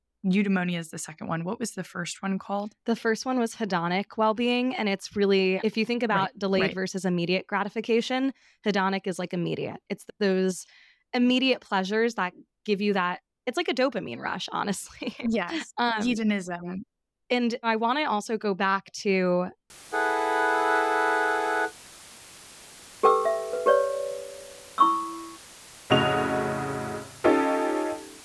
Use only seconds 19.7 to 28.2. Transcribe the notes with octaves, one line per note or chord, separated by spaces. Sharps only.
E4 G#4 A4 B4 F#5
G4 A4 B4 G5 D6 E6
E5
B4
G4 B4 C#5 D5
E4 B5 C#6 D#6 E6
F1 A2 C#3 F#4 D#5 F7
C#4 D#4 F4 G4 A4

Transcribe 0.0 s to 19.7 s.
eudaimonia is the second one. What was the first one called? The first one was hedonic well-being and it's really if you think about right, delayed right. versus immediate gratification, hedonic is like immediate. It's those immediate pleasures that give you that it's like a dopamine rush, honestly. Yes. um, hedonism. And I want to also go back to